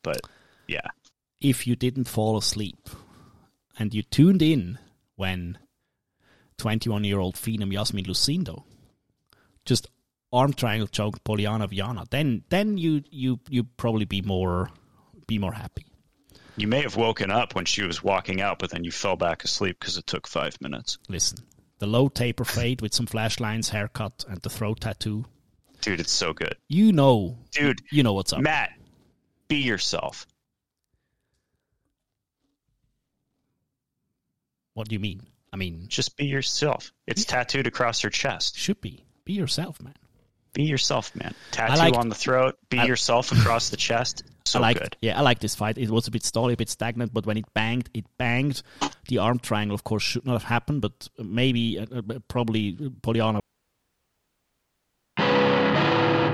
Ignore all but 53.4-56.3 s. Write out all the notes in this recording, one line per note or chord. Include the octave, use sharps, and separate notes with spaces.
F3 G#3 C#4 B4
A2 D3 F3 B3 E4 D#5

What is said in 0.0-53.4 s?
But yeah, if you didn't fall asleep and you tuned in when 21 year old Phenom Yasmin Lucindo just arm triangle choked Polyana Viana, then then you you you probably be more be more happy. you may have woken up when she was walking out, but then you fell back asleep because it took five minutes. Listen, the low taper fade with some flash lines, haircut, and the throat tattoo. Dude, it's so good, You know, dude. you know what's up. Matt, be yourself. What do you mean? I mean, Just be yourself. It's tattooed across your chest. should be be yourself, man. Be yourself, man. Tattoo liked- on the throat. Be I- yourself across the chest. So I like, good. yeah, I like this fight. It was a bit stally, a bit stagnant, but when it banged, it banged. The arm triangle, of course, should not have happened, but maybe, uh, uh, probably, Polyana